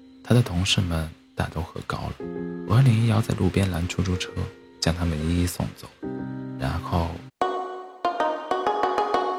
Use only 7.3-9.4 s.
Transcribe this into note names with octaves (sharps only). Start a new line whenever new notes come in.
F#4
F4
D#4
F#4
G#4
F#4
G#4
F#4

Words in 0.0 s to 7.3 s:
他的同事们大都喝高了，我和林一瑶在路边拦出租车，将他们一一送走，然后